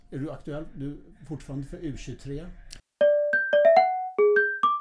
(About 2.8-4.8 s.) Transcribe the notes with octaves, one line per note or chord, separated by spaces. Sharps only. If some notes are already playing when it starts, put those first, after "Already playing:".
D5
G6
D5
E5
F#5
G#4
G6
D6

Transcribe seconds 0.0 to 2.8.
Är du aktuell? Du är fortfarande för U23?